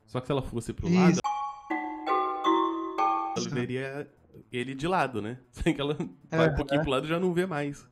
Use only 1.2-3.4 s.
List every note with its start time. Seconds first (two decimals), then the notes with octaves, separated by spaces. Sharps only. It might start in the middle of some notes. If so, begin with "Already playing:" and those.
1.24 G#5 C#6
1.70 D#4 F4 D5 F#5
2.07 F#4 G#4 A4 B4 D#5 G5
2.44 E4 F#4 D5 D#5 C#6 D#6
2.98 G#4 A4 D5 G5 A5 C#6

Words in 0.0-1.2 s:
Só que se ela fosse pro lado, Isso.